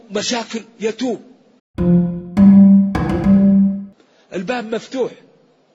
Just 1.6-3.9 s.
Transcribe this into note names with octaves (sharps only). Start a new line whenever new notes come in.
F3
G3
E3
F3
G3